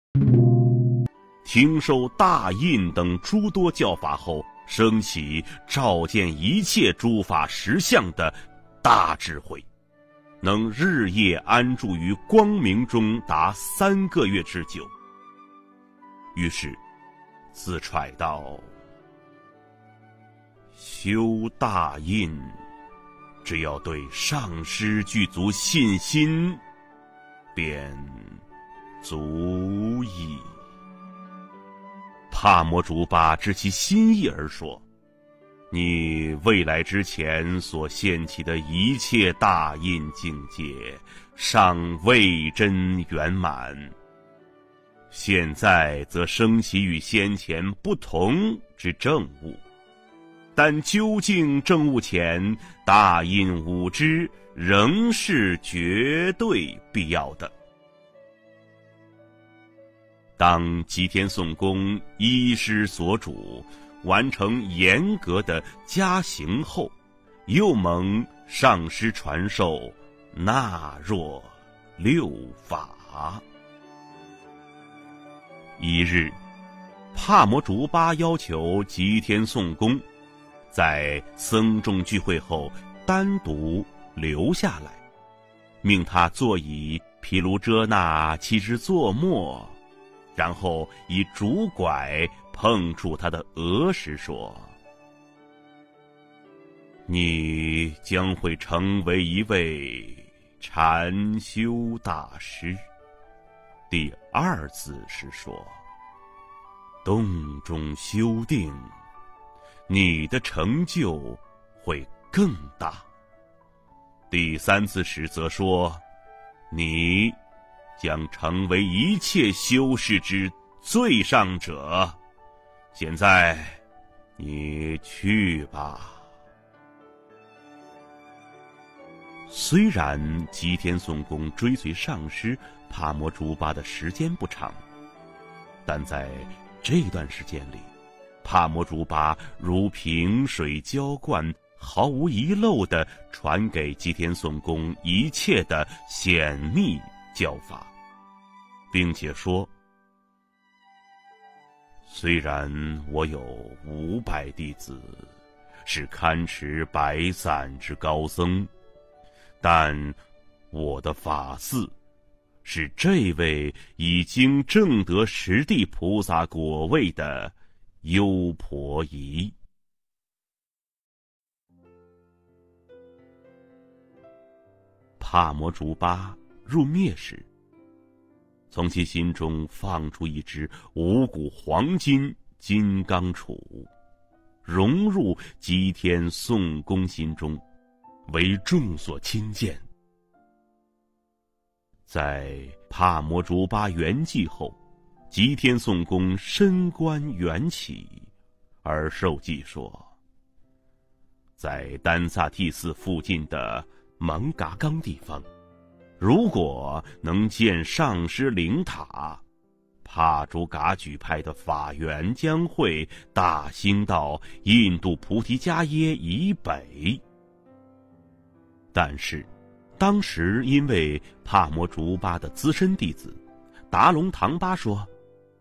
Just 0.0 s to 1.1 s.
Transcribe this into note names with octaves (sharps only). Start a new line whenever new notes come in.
C#3
G#3
B2
F4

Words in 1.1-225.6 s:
听受大印等诸多教法后，升起照见一切诸法实相的大智慧，能日夜安住于光明中达三个月之久。于是，自揣道：修大印，只要对上师具足信心。便足矣。帕摩竹巴知其心意而说：“你未来之前所现起的一切大印境界，尚未真圆满。现在则升起与先前不同之正物，但究竟正物前大印五之，仍是绝对必要的。”当吉天颂公依师所主，完成严格的加行后，又蒙上师传授，纳若六法。一日，帕摩竹巴要求吉天颂公，在僧众聚会后单独留下来，命他坐以毗卢遮那七支坐末。然后以竹拐碰触他的额时说：“你将会成为一位禅修大师。”第二次是说：“洞中修定，你的成就会更大。”第三次时则说：“你。”将成为一切修士之最上者。现在，你去吧。虽然吉天颂公追随上师帕摩竹巴的时间不长，但在这段时间里，帕摩竹巴如萍水浇灌，毫无遗漏的传给吉田颂公一切的显密教法。并且说：“虽然我有五百弟子，是堪持百伞之高僧，但我的法嗣是这位已经证得十地菩萨果位的优婆夷。”帕摩竹巴入灭时。从其心中放出一只五谷黄金金刚杵，融入吉天颂公心中，为众所亲见。在帕摩竹巴圆寂后，吉天颂公身观缘起，而受记说：在丹萨替寺附近的蒙嘎冈地方。如果能建上师灵塔，帕竹噶举派的法缘将会大兴到印度菩提迦耶以北。但是，当时因为帕摩竹巴的资深弟子达隆唐巴说